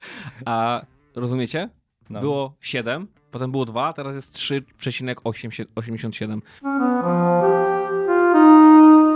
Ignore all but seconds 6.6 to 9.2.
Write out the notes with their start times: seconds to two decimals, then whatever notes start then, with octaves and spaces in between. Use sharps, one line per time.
6.64 C#4
6.79 B3
7.03 F3
7.42 G4
8.08 F4
8.34 D#4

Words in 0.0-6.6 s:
A rozumiecie? No. Było 7, potem było 2, teraz jest 3,87.